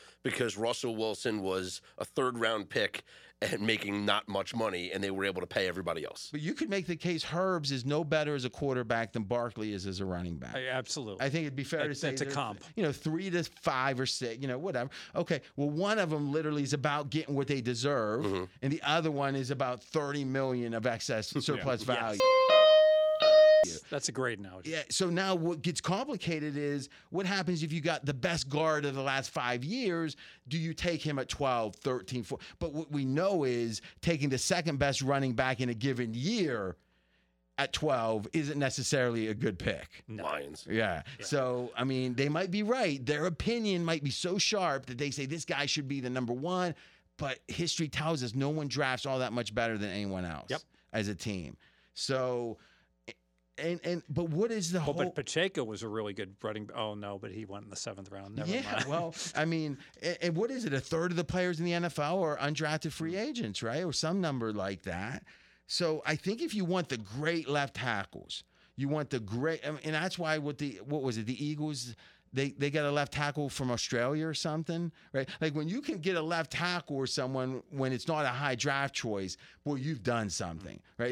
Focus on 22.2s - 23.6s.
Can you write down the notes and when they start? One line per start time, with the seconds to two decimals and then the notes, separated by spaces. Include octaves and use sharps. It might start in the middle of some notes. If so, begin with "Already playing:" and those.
Already playing: C5
22.50 D#5
23.22 D#5